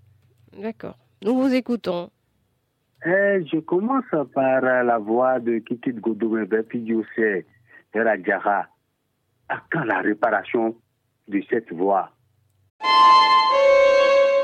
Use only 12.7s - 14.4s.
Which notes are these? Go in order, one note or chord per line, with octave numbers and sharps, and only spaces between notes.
A5 C6
C5 C#5